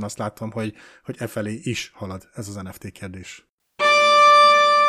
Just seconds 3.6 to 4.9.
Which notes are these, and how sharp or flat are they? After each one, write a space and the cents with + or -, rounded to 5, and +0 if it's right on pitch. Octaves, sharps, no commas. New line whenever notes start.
D5 +0 D6 +5